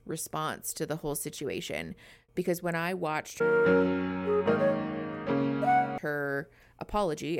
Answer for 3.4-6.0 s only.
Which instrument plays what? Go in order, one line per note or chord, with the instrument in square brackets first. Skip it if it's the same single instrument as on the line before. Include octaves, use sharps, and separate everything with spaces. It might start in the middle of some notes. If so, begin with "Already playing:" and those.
Already playing: [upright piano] D#3 F#3 A#3 C#4 [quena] A#4
[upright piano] F#2 F#3 C#4
[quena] G#4
[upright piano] G#2 D#3 A#3 D#4 [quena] A#4
[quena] C#5
[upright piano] C#3 A#3 C#4
[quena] D#5
F#5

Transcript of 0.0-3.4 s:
response to the whole situation because when I watched